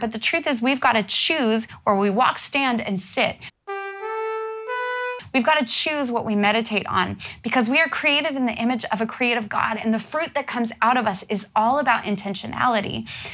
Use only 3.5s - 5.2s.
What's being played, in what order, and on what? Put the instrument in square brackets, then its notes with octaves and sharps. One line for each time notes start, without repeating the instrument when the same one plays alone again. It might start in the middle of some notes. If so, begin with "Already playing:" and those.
[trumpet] G4
A4
B4